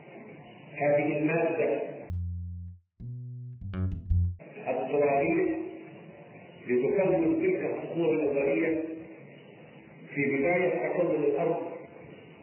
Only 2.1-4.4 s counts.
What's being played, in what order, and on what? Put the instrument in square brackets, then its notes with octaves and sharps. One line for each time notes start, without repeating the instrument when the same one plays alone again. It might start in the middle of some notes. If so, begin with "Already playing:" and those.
Already playing: [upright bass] F2
B2
G2
F#2
E2
F2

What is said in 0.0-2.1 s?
هذه المادة